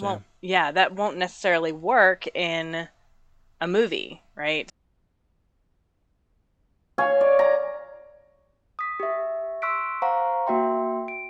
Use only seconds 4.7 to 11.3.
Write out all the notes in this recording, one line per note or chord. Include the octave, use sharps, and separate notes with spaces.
C#5 F5 G#5
D5
A#5
D#6 B6
G4 E5
C6 C#6 E6 F#6 B6 D7
C5 F5 F#5 A#5 C#6
A#3 F#4 E5 G5 C6
D7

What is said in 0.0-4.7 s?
yeah. won't, yeah, that won't necessarily work in a movie, right?